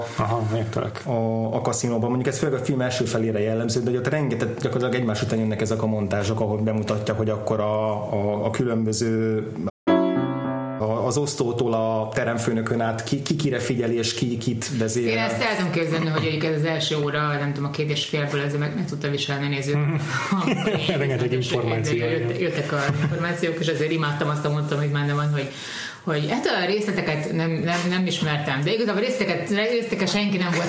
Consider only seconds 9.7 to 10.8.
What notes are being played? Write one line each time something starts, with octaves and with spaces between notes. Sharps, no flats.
F#3 C#4 E4
C3
C3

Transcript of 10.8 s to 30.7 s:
az osztótól a teremfőnökön át ki, ki kire figyeli és ki kit vezér. Én ezt el tudom képzelni, hogy ez az első óra, nem tudom, a két és félből ez meg, meg tudta viselni nézőt. Rengeteg információ. Jöttek a információk, és ezért imádtam azt, mondtam, hogy már nem van, hogy hogy hát a részleteket nem, nem, nem ismertem, de igazából részleteket, részleteket senki nem volt